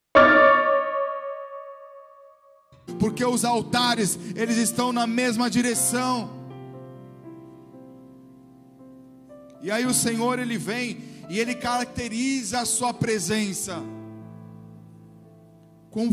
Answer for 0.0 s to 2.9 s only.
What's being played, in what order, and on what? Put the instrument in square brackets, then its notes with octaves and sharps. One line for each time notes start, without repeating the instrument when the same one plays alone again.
[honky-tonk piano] C#5 D#5 C#6 D6 F6 A6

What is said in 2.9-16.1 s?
porque os altares, eles estão na mesma direção. E aí o Senhor ele vem e ele caracteriza a sua presença com